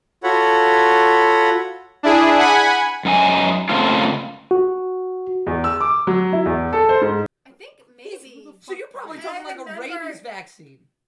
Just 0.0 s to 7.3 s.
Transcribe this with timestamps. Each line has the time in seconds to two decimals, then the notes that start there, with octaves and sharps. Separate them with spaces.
0.23 F4 F#4 A4 C#5 F#5 B5
2.03 D4 E4 G#4
2.38 F#5 G#5 B5
3.05 F#2 D#4 G#5
3.69 C#3 A3 A#3 C4 F4
4.51 F#4
5.47 E2
5.64 E6
5.80 D6
6.07 F#3
6.32 E4
6.46 E2
6.73 A4
6.89 C5
7.01 G#2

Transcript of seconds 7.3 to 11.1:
I think maybe. So you're probably And talking I like a remember- rabies vaccine.